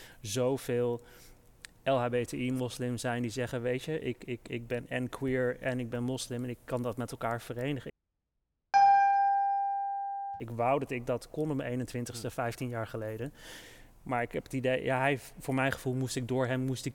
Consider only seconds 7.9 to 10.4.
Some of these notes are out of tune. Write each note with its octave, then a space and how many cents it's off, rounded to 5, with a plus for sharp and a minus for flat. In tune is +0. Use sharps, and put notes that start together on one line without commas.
G5 +25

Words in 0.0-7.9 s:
zoveel LHBTI-moslims zijn die zeggen: Weet je, ik, ik, ik ben en queer en ik ben moslim en ik kan dat met elkaar verenigen.